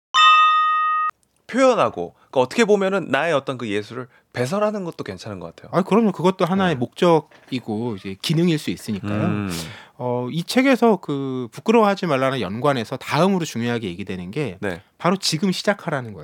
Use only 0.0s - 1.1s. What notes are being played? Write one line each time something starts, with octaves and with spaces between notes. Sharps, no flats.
C6 D#6 A#6 E7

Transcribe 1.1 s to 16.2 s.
표현하고 그러니까 어떻게 보면은 나의 어떤 그 예술을 배설하는 것도 괜찮은 것 같아요. 아 그럼요. 그것도 하나의 네. 목적이고 이제 기능일 수 있으니까요. 음. 어, 이 책에서 그 부끄러워하지 말라는 연관에서 다음으로 중요하게 얘기되는 게 네. 바로 지금 시작하라는 거예요.